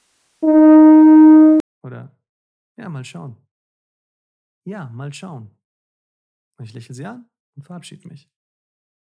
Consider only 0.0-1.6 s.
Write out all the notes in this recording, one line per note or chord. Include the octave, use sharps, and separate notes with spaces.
D#4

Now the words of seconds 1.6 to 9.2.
Oder, ja, mal schauen. Ja, mal schauen. Ich lächle sie an und verabschiede mich.